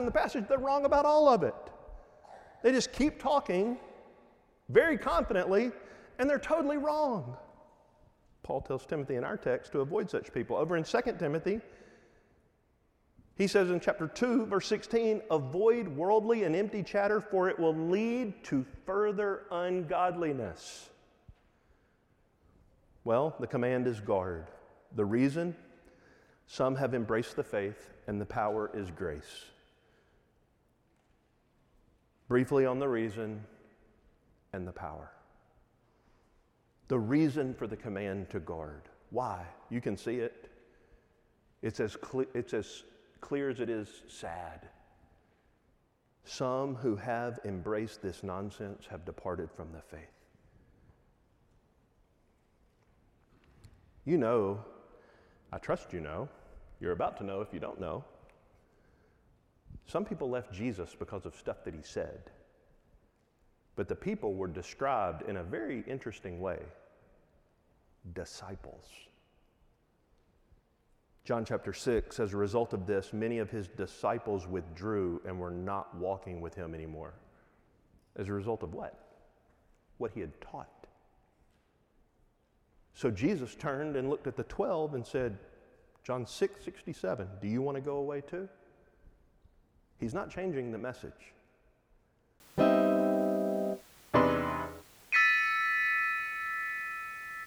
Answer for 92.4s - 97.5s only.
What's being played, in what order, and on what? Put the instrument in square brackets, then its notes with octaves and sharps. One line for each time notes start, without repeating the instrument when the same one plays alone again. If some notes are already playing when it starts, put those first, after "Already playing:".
[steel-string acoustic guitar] G3 B3 C4 D#4 D#5 E5
[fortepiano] E2 C3 D4 D#4 B4 C6
[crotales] E6 A6 B6 C#7 D#7